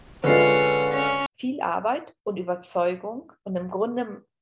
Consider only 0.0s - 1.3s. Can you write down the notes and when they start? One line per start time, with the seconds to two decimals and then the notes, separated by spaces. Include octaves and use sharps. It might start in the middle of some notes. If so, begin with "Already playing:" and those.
0.24 D3 G#3 C#4 F4 B4 C7
0.92 C#4